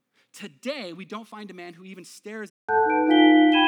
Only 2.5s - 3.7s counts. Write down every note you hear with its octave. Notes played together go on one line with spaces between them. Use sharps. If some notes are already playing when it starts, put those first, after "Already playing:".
A4 F#5 A5 F#6 G6
D#4 B4 D7
D#4 F4 F5 G#5 B6 G7
G5 B5 G#6 D#7 E7 G7